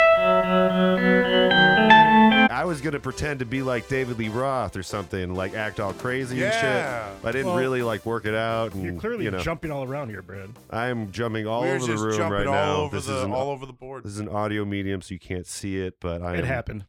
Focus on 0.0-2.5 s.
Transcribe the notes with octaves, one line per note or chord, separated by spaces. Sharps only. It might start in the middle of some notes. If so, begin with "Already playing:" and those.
Already playing: E5
F#3
F#3
F#3
B3
F#3
D#3 G5
A3
A5
A3
C4 G5